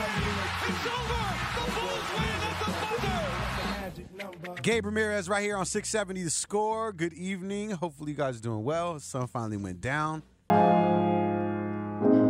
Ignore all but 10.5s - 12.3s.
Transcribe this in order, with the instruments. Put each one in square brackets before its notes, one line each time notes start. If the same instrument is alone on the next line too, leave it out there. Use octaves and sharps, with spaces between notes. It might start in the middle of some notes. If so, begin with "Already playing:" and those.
Already playing: [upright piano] G#2 F3 G#3 F5 G#5
A#2 G#3 C4 D#4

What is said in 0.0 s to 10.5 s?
It's over. The Bulls win buzzer. Gabe Ramirez right here on 670 The Score. Good evening. Hopefully you guys are doing well. The sun finally went down.